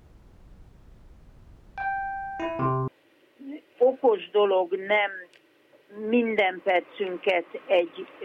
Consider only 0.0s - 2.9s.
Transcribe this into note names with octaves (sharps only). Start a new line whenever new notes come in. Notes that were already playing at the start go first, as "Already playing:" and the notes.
G5
E4
C3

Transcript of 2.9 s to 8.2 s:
okos dolog nem minden percünket egy